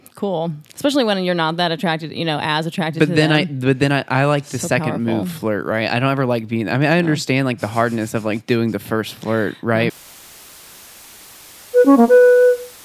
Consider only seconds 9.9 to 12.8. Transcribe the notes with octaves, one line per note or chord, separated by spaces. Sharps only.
B4
C#4
A#3
B4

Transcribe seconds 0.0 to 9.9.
cool. Especially when you're not that attracted, you know, as attracted. But to then them. I, but then I, I like the So second powerful. move flirt, right? I don't ever like being. I mean, I understand like the hardness of like doing the first flirt, right?